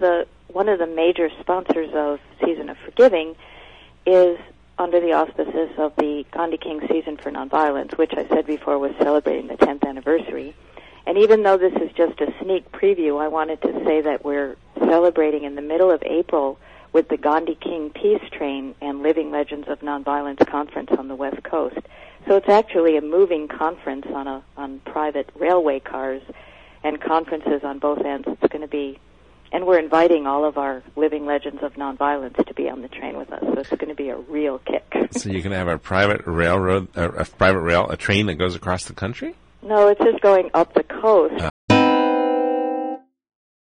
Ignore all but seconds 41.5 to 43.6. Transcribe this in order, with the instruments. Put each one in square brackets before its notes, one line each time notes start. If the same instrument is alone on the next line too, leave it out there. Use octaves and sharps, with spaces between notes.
[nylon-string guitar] B3 C4 D#4 B4